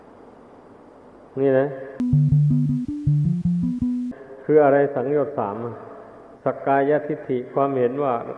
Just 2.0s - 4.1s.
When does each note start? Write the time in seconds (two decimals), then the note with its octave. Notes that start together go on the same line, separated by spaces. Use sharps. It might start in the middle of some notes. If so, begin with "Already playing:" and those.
Already playing: B3
2.13 D3
2.32 D3
2.50 B3
2.69 B3
2.88 D4
3.07 D3
3.25 F3
3.45 F3
3.63 B3
3.82 B3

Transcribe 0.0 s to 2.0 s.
นี่นะ